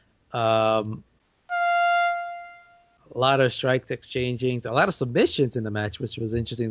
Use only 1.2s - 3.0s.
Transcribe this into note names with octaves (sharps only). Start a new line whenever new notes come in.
F5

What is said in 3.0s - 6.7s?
a lot of strikes exchanging, a lot of submissions in the match, which was interesting